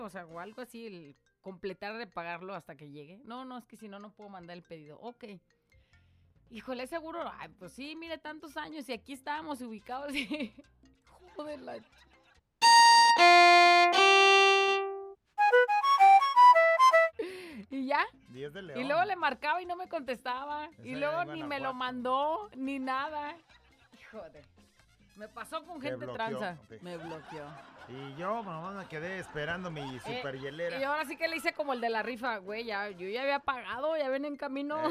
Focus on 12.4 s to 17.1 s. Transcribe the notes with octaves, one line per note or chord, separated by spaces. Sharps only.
A#5
F4
G4
G#5
B4
G#5
C#6
G5
C#6
B5
E5
C6
E5